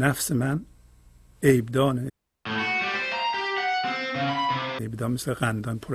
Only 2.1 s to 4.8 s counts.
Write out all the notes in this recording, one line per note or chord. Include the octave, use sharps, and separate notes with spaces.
A2
F#4
G3
C5
A#5
G4
F#5
C4
C#3
B5
C3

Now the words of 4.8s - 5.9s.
عیبدان مثل قندان پر